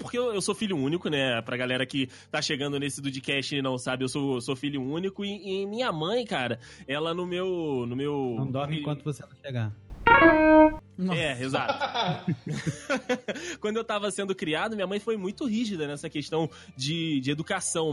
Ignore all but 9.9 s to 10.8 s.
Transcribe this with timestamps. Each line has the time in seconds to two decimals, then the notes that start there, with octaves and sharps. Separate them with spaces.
10.07 A#4
10.14 C#5
10.21 E4
10.29 D#4